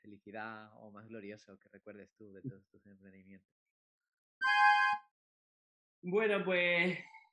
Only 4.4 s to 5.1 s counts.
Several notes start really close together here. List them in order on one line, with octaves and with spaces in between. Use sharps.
G6 C6 G#5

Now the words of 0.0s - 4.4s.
felicidad o más glorioso que recuerdes tú de todos tus emprendimientos?